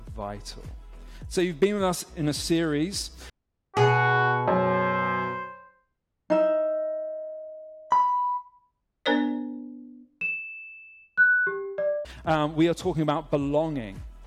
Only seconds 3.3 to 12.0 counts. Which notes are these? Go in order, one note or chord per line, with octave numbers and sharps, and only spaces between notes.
B2 F#4 G#4
F#2 C5
D#4 E5
B5
B3 D4 A#4 C5 D5
E7
F#6
G4
D5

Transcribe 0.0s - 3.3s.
vital. So, you've been with us in a series.